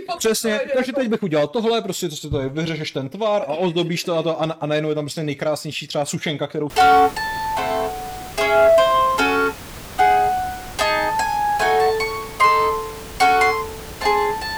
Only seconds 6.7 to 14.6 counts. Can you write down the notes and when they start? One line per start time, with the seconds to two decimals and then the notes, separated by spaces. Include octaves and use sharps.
6.76 C#4 F#4 A4
7.16 A5
7.57 A3 C4 E4 A4 F#5
8.38 C#4 G#4 E5
8.78 C5
9.18 C#4 F#4 A4
9.98 D#4 G#4 F#5
10.79 D#4 G#4 A5
11.19 G#5
11.59 A3 D#4 F#4 G#5
11.80 A5
12.00 C#6
12.40 D#4 A4 C6
13.20 C#4 F#4 A4 C#6
13.41 C6
14.01 C4 D#4 G#4 A5
14.41 A5